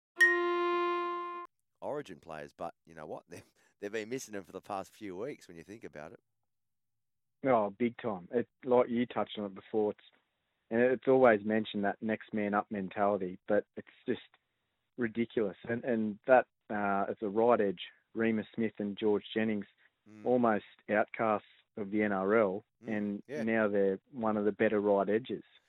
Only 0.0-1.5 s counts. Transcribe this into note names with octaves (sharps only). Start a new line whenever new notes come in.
F4 A#6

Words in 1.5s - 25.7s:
Origin players, but you know what they've they've been missing them for the past few weeks when you think about it. Oh, big time! It like you touched on it before. It's and it's always mentioned that next man up mentality, but it's just ridiculous. And and that uh, at the right edge, Reimis Smith and George Jennings, almost outcasts of the NRL, and yeah. now they're one of the better right edges.